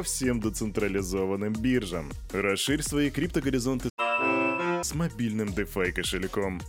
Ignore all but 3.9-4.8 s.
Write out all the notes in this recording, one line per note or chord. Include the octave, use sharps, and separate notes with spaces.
A#3 F4 D5 B5 E6 E7 G7
A2 C3
F3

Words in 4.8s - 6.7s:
с мобильным DeFi кошельком